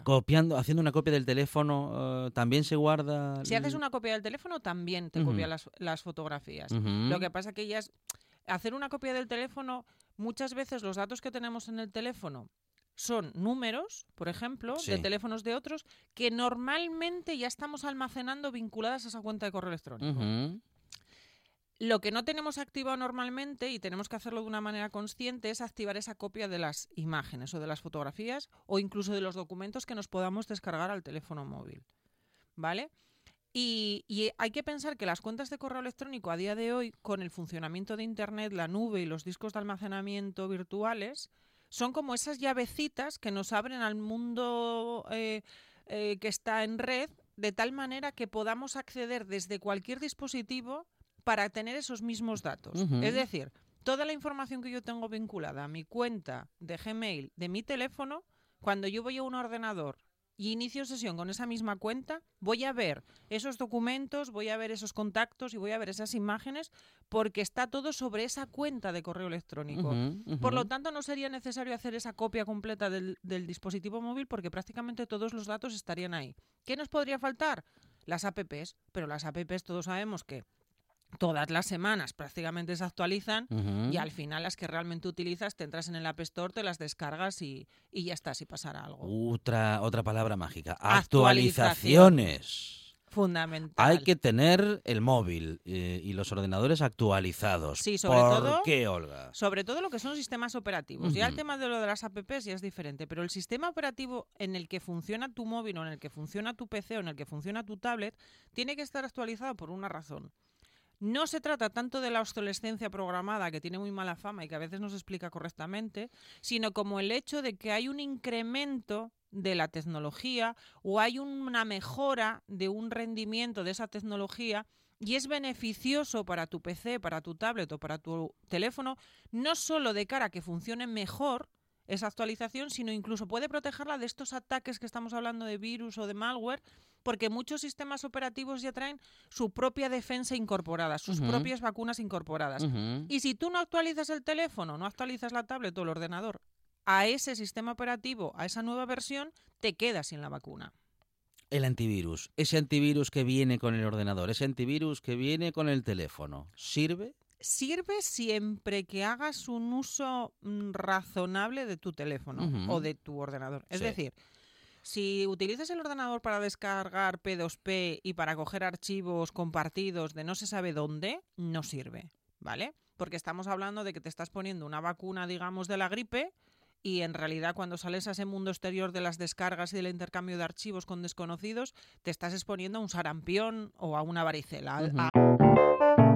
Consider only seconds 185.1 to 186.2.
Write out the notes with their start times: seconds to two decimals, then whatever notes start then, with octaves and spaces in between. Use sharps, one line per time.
185.15 E2 B2
185.40 D2 A#2 G3
185.56 D2 C5
185.80 D4
185.98 A#2 C#3 A3